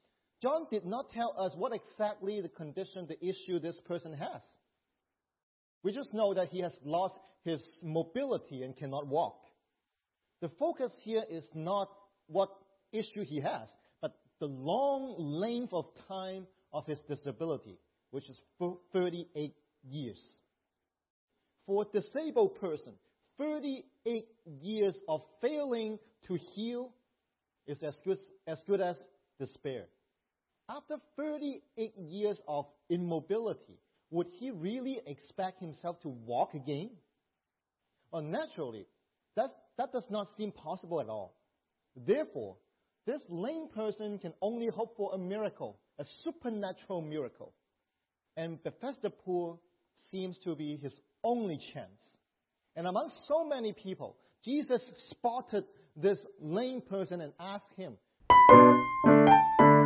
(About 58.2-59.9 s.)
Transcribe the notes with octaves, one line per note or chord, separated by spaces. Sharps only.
B5
B2 B3 D4 C6
D3 A3 D4
G5
A5
D3 A3 D4 B5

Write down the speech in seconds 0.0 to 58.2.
John did not tell us what exactly the condition, the issue this person has. We just know that he has lost his mobility and cannot walk. The focus here is not what issue he has, but the long length of time of his disability, which is 38 years. For a disabled person, 38 years of failing to heal is as good, as good as despair. After 38 years of immobility, would he really expect himself to walk again? Well, naturally, that, that does not seem possible at all. Therefore, this lame person can only hope for a miracle, a supernatural miracle. And Bethesda pool seems to be his only chance. And among so many people, Jesus spotted this lame person and asked him,